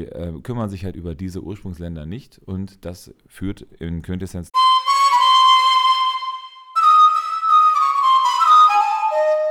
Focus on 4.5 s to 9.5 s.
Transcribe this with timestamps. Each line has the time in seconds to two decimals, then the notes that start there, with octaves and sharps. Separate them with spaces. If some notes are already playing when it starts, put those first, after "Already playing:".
4.55 C6
4.87 C#6
5.12 B5
5.19 C6
6.76 E6
6.82 D#6
7.15 E6
7.49 D#6
7.74 D6
7.81 C#6
7.95 C#6
8.02 C6
8.24 B5
8.40 E6
8.46 D#6
8.69 G#5
8.79 A5
9.11 D#5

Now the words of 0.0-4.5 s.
äh, kümmern sich halt über diese Ursprungsländer nicht. Und das führt in Quintessenz